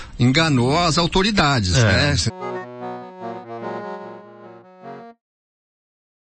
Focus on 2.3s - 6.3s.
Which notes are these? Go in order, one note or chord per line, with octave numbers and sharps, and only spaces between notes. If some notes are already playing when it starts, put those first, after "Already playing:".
Already playing: F#3
B2 G#4
F#4
B2
F#3 B3
F#3
A#2 A#3
B3
A#2
A#3
F#3 G#3
F#3
A#2
A#2
F#3
F#3
C#3 A#3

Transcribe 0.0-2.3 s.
enganou as autoridades autoridades, é.